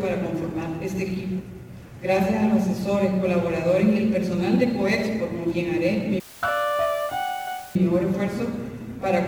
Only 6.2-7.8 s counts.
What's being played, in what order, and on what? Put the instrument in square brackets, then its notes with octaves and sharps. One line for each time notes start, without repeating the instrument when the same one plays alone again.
[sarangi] D5 [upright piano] F5 E6 F#6
[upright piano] E5
[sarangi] F#5 [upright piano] G5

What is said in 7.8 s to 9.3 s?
mejor esfuerzo para